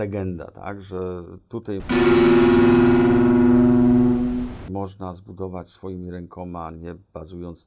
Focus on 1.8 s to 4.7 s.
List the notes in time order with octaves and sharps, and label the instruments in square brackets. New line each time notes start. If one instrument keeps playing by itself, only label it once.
[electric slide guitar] B3 F4 F#4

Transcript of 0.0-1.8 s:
legenda, tak, że tutaj